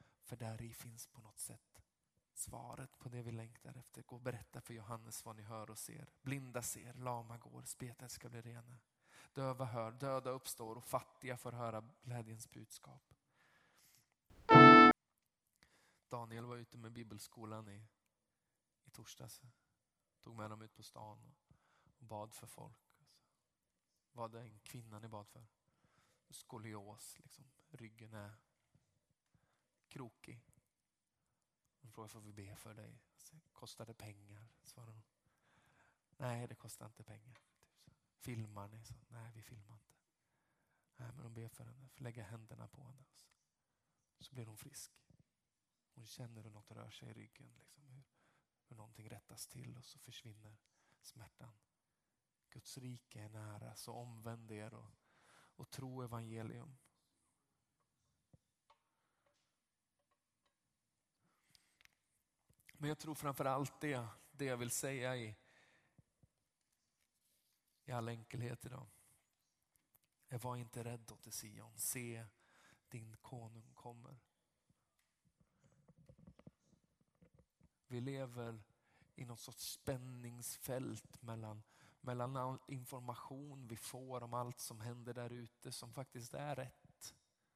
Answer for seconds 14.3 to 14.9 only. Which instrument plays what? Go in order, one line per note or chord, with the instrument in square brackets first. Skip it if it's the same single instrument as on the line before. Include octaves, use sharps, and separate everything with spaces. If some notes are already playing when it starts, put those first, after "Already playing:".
[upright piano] D3 B3 E4 [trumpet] A4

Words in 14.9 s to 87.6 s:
Daniel var ute med bibelskolan i, i torsdags. Tog med dem ut på stan och, och bad för folk var det en kvinna ni bad för. Skolios, liksom. ryggen är krokig. Hon frågar, får vi be för dig? Kostar det pengar? Svarar hon. Nej, det kostar inte pengar. Typ filmar ni? Så, Nej, vi filmar inte. Nej, men hon ber för henne, för lägga händerna på henne. Så, så blir hon frisk. Hon känner hur något rör sig i ryggen. Liksom, hur, hur någonting rättas till och så försvinner smärtan. Guds rike är nära, så omvänd er och, och tro evangelium. Men jag tror framför allt det, det jag vill säga i, i all enkelhet idag. Jag var inte rädd åt det Sion, se din konung kommer. Vi lever i något sorts spänningsfält mellan mellan all information vi får om allt som händer där ute som faktiskt är rätt